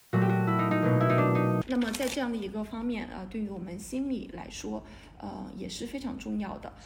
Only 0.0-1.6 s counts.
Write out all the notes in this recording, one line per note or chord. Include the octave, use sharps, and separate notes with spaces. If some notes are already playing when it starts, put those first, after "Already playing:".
A#2 F#3 A3 F#4
G4
F#4
E4
D#4
D#4
B2 F#3 A#3
E4
D#4
D4
D#4